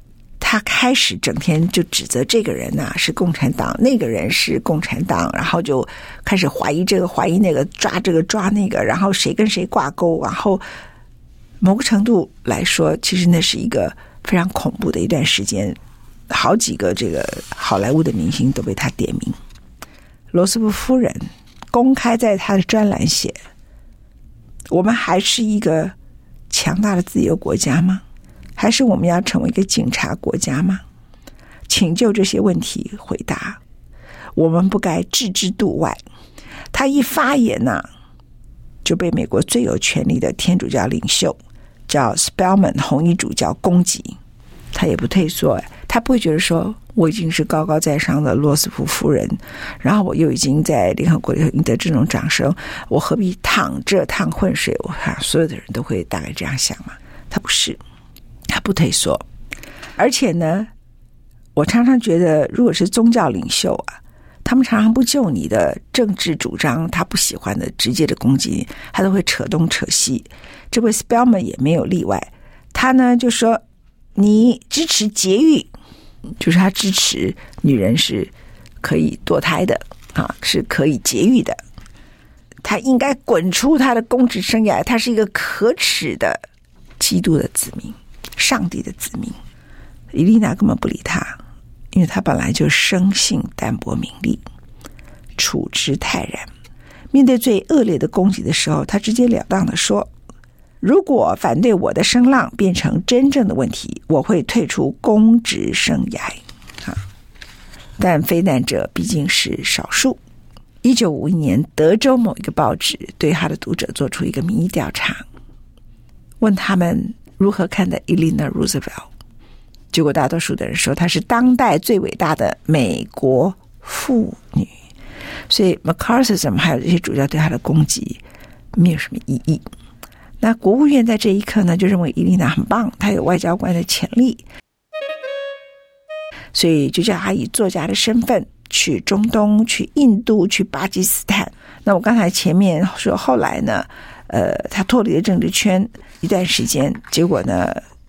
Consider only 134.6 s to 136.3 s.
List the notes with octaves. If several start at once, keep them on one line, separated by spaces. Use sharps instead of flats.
D#5
C#5
D#5
C5
C#5
D#5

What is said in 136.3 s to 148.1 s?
所以就叫她以作家的身份去中东、去印度、去巴基斯坦。那我刚才前面说，后来呢，呃，她脱离了政治圈一段时间，结果呢，